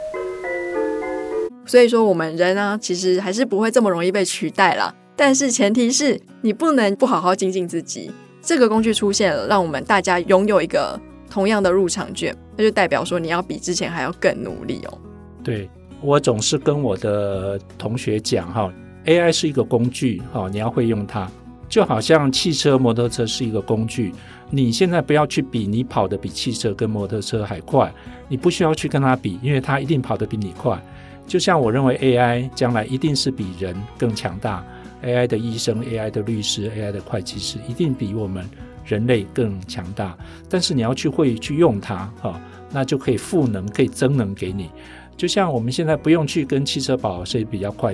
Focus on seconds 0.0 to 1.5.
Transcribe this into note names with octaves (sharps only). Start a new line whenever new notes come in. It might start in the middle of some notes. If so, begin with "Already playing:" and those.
Already playing: D#5
F#4 A#4 C#5
F4 C5 F5
D#4 A4 C5
D#4 F#4 C5 F#5
F4 A4 C#5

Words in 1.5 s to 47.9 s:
所以说，我们人啊，其实还是不会这么容易被取代啦。但是前提是你不能不好好精进自己。这个工具出现了，让我们大家拥有一个同样的入场券，那就代表说你要比之前还要更努力哦。对，我总是跟我的同学讲哈，AI 是一个工具哈，你要会用它，就好像汽车、摩托车是一个工具。你现在不要去比你跑得比汽车跟摩托车还快，你不需要去跟它比，因为它一定跑得比你快。就像我认为 AI 将来一定是比人更强大。AI 的医生、AI 的律师、AI 的会计师，一定比我们 人类更强大。但是你要去会去用它，哈，那就可以赋能、可以增能给你。就像我们现在不用去跟汽车跑，谁比较快？